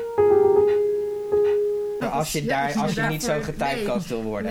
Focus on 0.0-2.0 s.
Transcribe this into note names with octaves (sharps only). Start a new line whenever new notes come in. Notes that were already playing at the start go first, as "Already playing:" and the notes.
Already playing: A#4
G#4
G4
G4
G#4
G#4